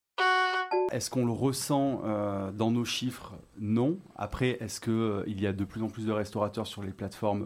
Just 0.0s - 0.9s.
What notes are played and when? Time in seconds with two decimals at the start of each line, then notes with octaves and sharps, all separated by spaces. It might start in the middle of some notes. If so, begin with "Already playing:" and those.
0.18 F#4
0.71 F#4 D5 A5